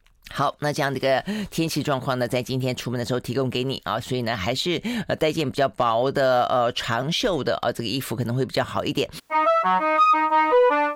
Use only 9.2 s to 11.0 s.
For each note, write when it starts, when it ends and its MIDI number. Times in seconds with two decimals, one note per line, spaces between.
9.31 9.43 63
9.46 9.62 76
9.64 9.75 54
9.80 9.95 63
9.98 10.12 87
10.14 10.24 63
10.31 10.50 63
10.52 10.68 71
10.70 10.87 62